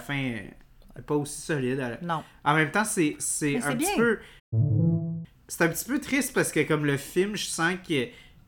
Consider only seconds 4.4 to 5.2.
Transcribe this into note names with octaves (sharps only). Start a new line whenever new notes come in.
A2
D3
G#2
E3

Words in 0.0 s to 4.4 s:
fin pas aussi solide. Non. En même temps, c'est c'est un petit peu.